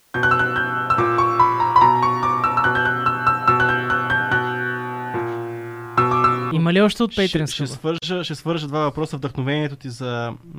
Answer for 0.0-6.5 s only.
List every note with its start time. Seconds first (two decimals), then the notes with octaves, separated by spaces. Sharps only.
0.14 B2 G6
0.23 F#6
0.31 E6
0.39 F#6
0.56 G6
0.90 E6
0.98 A#2 D6
1.18 C#6
1.39 B5
1.60 A#5
1.76 B5
1.81 B2 A#5
2.03 C#6
2.23 D6
2.44 E6
2.57 E6
2.64 B2 F#6
2.75 G6
2.85 F#6
3.06 E6
3.27 E6
3.48 B2 E6
3.60 F#6
3.69 G6
3.90 F#6
4.10 G6
4.31 B2 F#6
5.14 A#2
5.97 B2 E6
6.11 D6
6.24 E6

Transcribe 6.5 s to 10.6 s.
има ли още от ще, Patreon? ще, свържа, ще свържа два въпроса. Вдъхновението ти за...